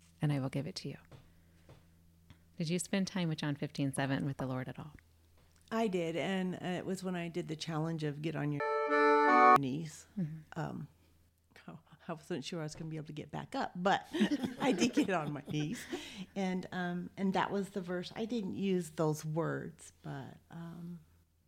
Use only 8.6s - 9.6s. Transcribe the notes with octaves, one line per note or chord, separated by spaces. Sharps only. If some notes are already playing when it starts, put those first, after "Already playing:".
Already playing: A4 D5
D4 A4 D5
B3 F#4 D5 F#5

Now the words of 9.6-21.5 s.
knees. Um, oh, I wasn't sure I was going to be able to get back up, but I did get on my knees, and um, and that was the verse. I didn't use those words, but um,